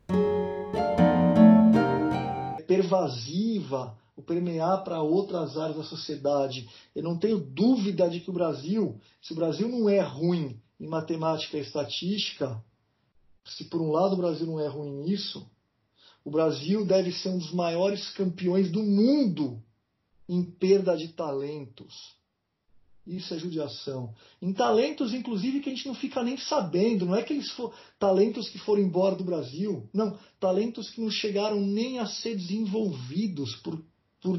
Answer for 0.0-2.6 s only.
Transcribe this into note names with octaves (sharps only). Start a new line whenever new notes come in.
F#3 G#4
A4 D5 E5 F5
F3 B3 D#4 A4 D5
A3 C#5
C3 D#4 G4 A#4 D5 F5
C3 F#5 G5